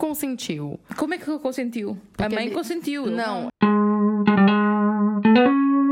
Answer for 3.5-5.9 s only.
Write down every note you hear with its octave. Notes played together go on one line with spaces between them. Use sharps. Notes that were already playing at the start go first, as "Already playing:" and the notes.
G#3
G#3
G3
G#3
A3
B3
C#4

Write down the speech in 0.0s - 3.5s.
consentiu. Como é que ele consentiu? a Porque mãe ele- consentiu. ele Não,